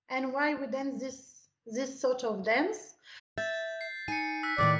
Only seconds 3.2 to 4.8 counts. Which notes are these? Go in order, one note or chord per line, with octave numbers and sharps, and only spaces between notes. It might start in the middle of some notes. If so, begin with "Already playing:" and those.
E5 G6 A6
C7
D#4 G#5 C#7 D#7
E6 F#6 B6
D#2 A2 D#3 D5